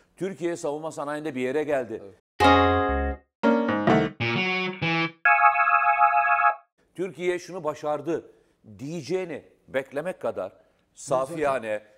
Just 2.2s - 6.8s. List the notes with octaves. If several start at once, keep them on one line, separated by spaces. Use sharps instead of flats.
F2 C#4 F#4 G#4 C5 D#5
C#2
A#3 C#4 D4
G#2
C2 D#3 A3 F#5
A#2
F#3
E3
F5 G#5 C#6 D#6 E6